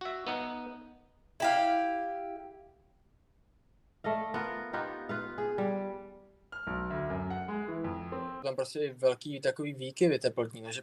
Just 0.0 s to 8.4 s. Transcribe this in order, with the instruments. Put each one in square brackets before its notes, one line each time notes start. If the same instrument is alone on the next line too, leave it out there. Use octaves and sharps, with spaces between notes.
[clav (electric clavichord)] F#4 E5
B3 D#4 F#5
[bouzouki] E4 G4 F5
[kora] A3 D5 D#5 F5
B3 F4 A#4
B3 D#4 F4 G4
F4 B4 F5
G#4
G3
[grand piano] F6
B1
D2
F#2
F#5
G#3
E3
F2
C4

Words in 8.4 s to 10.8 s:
tam prostě i velký takový výkyvy teplotní, že